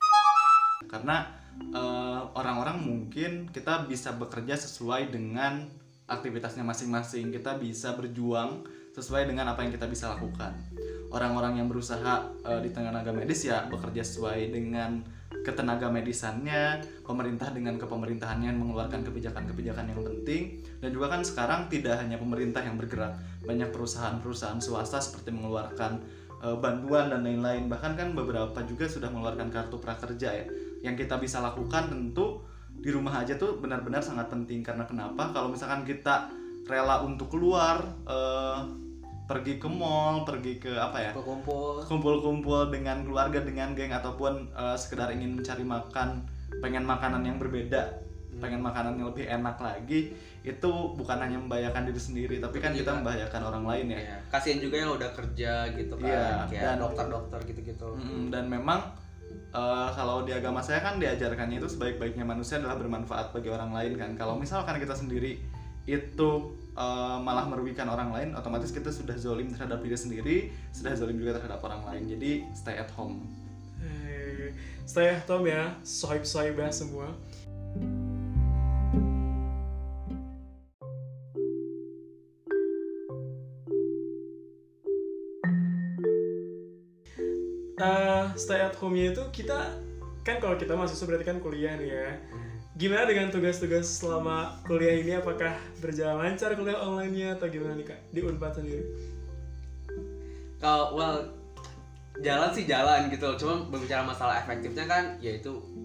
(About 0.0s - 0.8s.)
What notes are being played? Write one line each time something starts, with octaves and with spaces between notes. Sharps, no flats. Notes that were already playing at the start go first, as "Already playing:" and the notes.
D#6
G#5
D6
E6